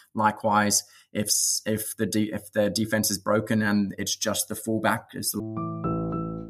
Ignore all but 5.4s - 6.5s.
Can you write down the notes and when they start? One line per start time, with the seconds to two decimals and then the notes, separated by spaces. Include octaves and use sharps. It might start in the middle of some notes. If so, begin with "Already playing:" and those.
Already playing: A2
5.57 E3 D6
5.84 A1 E6
6.12 A1 E6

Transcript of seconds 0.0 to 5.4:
Likewise, if if the de- if the defense is broken and it's just the fullback is the